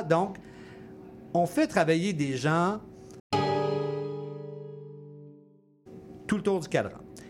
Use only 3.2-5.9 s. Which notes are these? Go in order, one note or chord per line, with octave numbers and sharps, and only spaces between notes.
D3 G3 G#4 A#4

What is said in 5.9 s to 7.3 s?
tout le tour du cadran.